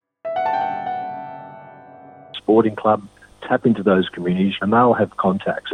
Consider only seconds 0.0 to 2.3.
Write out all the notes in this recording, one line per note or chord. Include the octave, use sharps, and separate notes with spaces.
E5
F#5
A5
G5
F#5
F#5